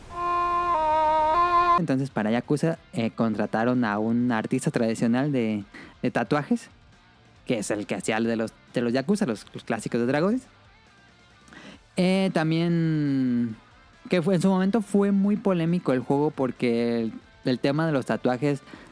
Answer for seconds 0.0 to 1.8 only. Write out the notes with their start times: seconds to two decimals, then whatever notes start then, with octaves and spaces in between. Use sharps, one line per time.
0.15 F4
0.75 D#4
1.34 F4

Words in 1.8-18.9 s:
Entonces, para Yakuza eh, contrataron a un artista tradicional de, de tatuajes, que es el que hacía de los, de los Yakuza, los, los clásicos de dragones. Eh, también que fue, en su momento fue muy polémico el juego porque el, el tema de los tatuajes